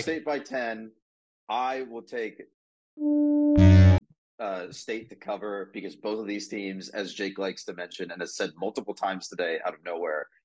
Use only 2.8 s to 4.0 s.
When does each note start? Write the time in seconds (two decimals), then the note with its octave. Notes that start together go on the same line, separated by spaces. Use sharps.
3.00 D4
3.57 F#2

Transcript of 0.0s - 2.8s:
State by ten. I will take